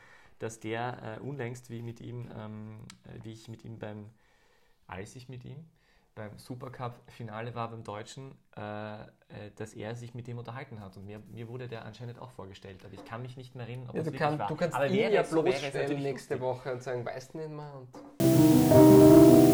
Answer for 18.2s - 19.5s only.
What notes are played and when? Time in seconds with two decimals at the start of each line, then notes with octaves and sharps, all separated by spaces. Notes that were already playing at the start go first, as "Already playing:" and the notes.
Already playing: C3 G3 E4
18.33 D#3
18.52 B3
18.71 C3 D#4
18.90 G3
18.96 D#4
19.09 D#3 E4
19.28 B3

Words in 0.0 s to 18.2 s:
dass der äh, unlängst, wie mit ihm, ähm, äh, wie ich mit ihm beim, als ich mit ihm beim Supercup-Finale war beim Deutschen, äh, äh, dass er sich mit dem unterhalten hat. Und mir, mir wurde der anscheinend auch vorgestellt, aber ich kann mich nicht mehr erinnern, ob Ja, wirklich kann, war. du kannst aber ihn ja es es bloßstellen nächste. Woche und sagen, weißt du nicht mehr? Und